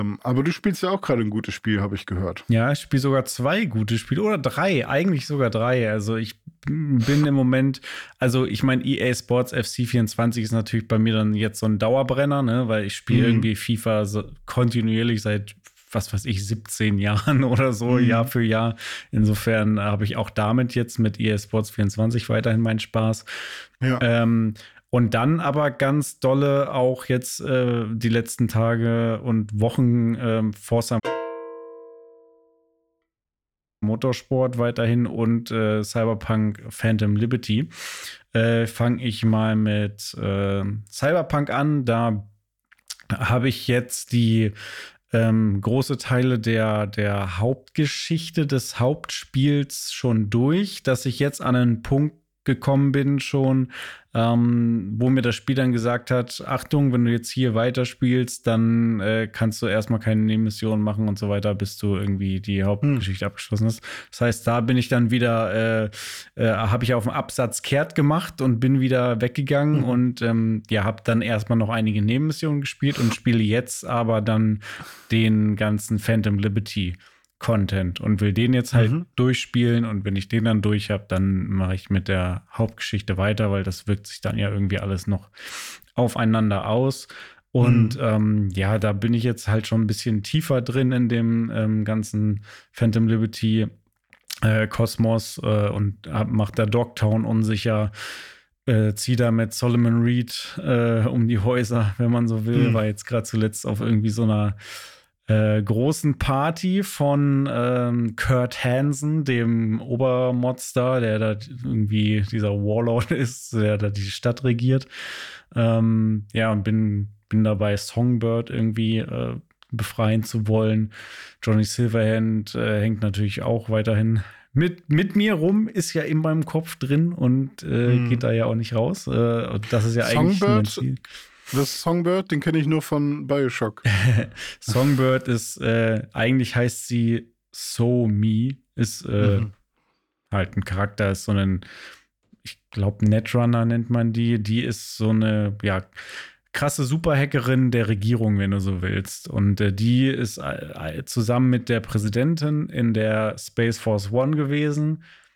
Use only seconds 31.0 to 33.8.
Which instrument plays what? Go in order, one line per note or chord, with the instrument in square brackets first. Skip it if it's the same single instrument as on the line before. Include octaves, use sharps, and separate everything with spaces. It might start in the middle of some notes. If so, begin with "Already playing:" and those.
[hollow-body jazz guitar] E4 A#4 C5